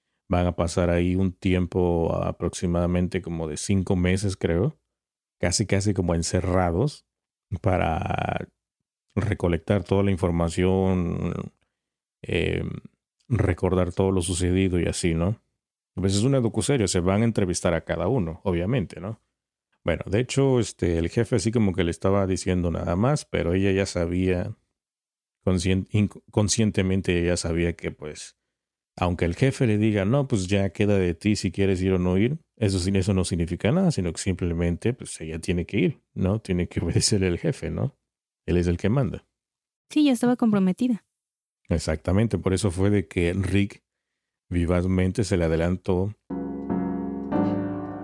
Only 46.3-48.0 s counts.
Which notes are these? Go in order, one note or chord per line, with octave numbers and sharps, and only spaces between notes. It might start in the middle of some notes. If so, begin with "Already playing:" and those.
Already playing: C#2 C#3 F#3 B4
C#2 C#3 F#3
G#1 G#2 F#3 D4